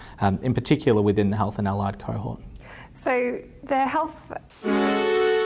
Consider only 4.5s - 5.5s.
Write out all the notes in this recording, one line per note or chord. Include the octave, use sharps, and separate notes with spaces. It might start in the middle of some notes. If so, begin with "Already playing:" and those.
G#3 C#4 F#4 A4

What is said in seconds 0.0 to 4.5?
um, in particular within the health and allied cohort. So, the health